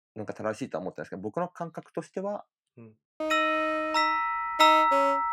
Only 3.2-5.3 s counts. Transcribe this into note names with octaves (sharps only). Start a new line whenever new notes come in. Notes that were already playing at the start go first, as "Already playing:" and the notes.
Already playing: D#4
E6 A#6 D#7 F#7
A#5 E6 B6
D#4 A#5 E6 B6
C#4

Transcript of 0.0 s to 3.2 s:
のが正しいとは思ったんですけど、僕の感覚としては、うん